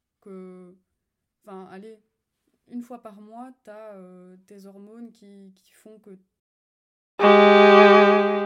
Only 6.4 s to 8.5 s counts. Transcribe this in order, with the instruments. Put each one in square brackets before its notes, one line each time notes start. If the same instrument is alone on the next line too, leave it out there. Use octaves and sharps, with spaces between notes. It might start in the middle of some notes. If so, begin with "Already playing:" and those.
[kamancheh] G#3 G4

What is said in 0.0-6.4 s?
que... Enfin, allez, une fois par mois, t'as euh, tes hormones qui, qui font que